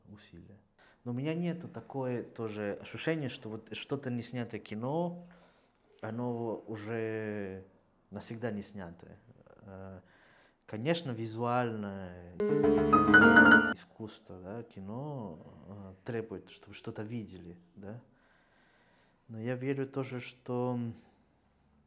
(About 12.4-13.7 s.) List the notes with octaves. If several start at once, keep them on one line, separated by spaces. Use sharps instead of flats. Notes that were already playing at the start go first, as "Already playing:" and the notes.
Already playing: G#3
D3
D2
D2
G#2 D#6
G#2
F#6
A#3 F6
D4 F#6
F6
F#6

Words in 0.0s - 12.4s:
усилия. Но у меня нет такое тоже ощущение, что вот что-то не снятое кино, оно уже навсегда не снятое. Э, конечно, визуальное